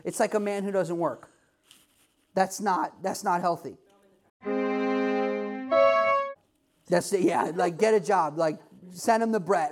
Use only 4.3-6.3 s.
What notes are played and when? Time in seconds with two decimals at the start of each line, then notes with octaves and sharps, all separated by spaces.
4.46 G#3 C4
5.72 C#5 E5